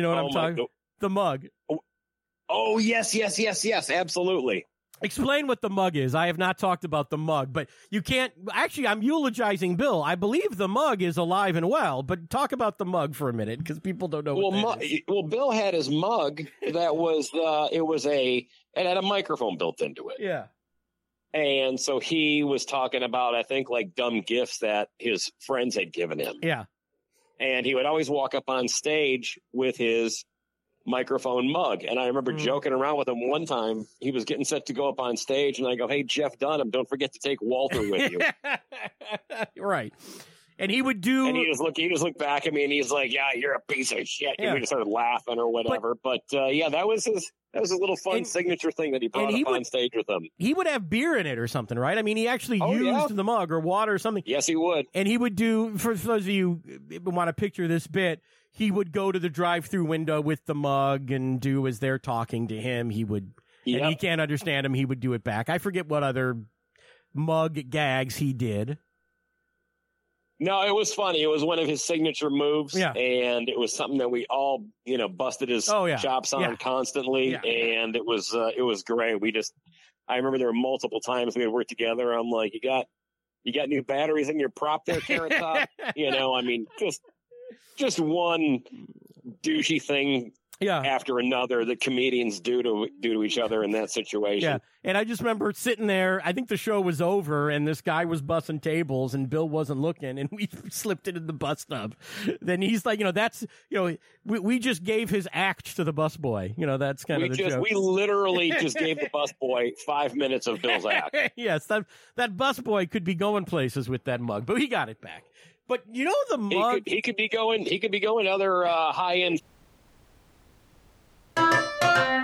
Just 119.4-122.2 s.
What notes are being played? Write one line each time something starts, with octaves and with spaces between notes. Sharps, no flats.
E4
D5
F4
C4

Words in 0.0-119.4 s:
you know what Oh I'm talking? go- The mug. Oh yes, yes, yes, yes. Absolutely. Explain what the mug is. I have not talked about the mug, but you can't. Actually, I'm eulogizing Bill. I believe the mug is alive and well, but talk about the mug for a minute because people don't know Well, mu- is. well, Bill had his mug that was uh, it was a it had a microphone built into it, Yeah. and so he was talking about I think like dumb gifts that his friends had given him, Yeah. and he would always walk up on stage with his microphone mug. And I remember Mm. joking around with him one time. He was getting set to go up on stage, and I go, "Hey, Jeff Dunham, don't forget to take Walter with you." right. And he would do. And he just look, he just looked back at me, and he's like, "Yeah, you're a piece of shit." Yeah. And we just started laughing or whatever. But, uh, yeah, that was his that was a little fun And- signature thing that he brought he up on stage with him. he would have beer in it or something, right? I mean, he actually Oh, used yeah. the mug or water or something. Yes, he would. And he would do, for those of you who want to picture this bit, he would go to the drive through window with the mug and do as they're talking to him. He would, and he can't understand him. He would do it back. I forget what other mug gags he did. No, it was funny. It was one of his signature moves, Yeah. and it was something that we all, you know, busted his Oh, yeah. chops on Yeah. constantly, and it was uh, it was great. We just, I remember there were multiple times we had worked together. I'm like, you got, you got new batteries in your prop there, Carrot Top. you know, I mean, just, just one douchey thing Yeah. after another that comedians do to do to each other in that situation. Yeah. And I just remember sitting there. I think the show was over and this guy was bussing tables and Bill wasn't looking and we slipped it in the bus stop. Then he's like, you know, that's, you know, we, we just gave his act to the bus boy. You know, that's kind We of the just joke. we literally just gave the busboy five minutes of Bill's act. yes, that that bus boy could be going places with that mug, but he got it back. But you know the He mug. could, he could be going. He could be going other uh, high end